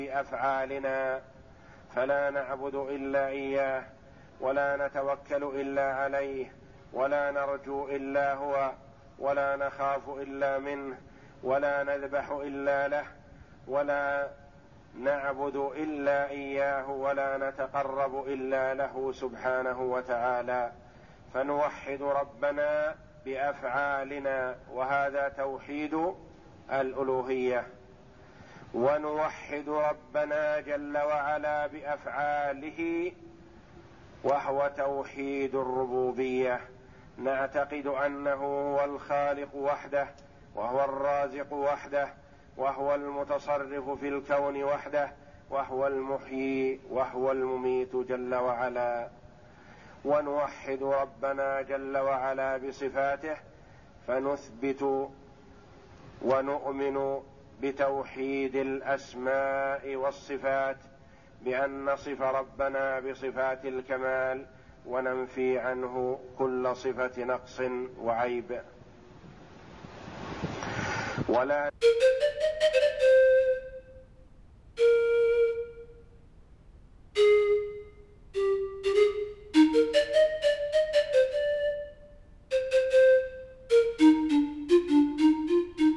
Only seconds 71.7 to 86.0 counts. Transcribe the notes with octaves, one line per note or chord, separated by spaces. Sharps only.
A#4
C5
D5
D#5
D#5
C5
D5
C5
A#4
G#4
G4
G4
G#4
D#4
A#4
D5
D#5
D5
D#5
D5
C5
D5
C5
C5
C5
A#4
D#4
D4
F4
D4
D#4
F4
D#4